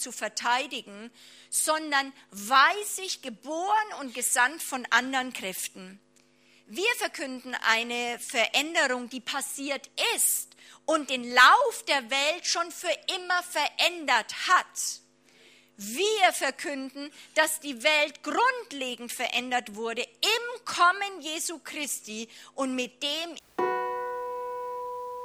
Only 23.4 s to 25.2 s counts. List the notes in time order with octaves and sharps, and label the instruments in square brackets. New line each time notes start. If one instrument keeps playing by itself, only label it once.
[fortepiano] F#4 [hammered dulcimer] B4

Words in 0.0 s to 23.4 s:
zu verteidigen, sondern weiß sich geboren und gesandt von anderen Kräften. Wir verkünden eine Veränderung, die passiert ist und den Lauf der Welt schon für immer verändert hat. Wir verkünden, dass die Welt grundlegend verändert wurde im Kommen Jesu Christi und mit dem